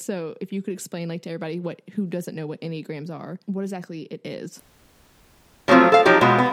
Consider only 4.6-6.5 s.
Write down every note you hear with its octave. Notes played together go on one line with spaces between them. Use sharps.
F3 F#3 A3 C4 F4
A4 F5
F3 F#3 D#4 G4
B2 G#3 F4 F#4
B3